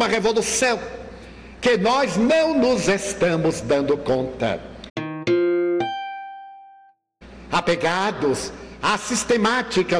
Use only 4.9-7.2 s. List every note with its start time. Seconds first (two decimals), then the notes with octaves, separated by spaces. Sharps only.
4.97 D#3
5.27 F3
5.80 G5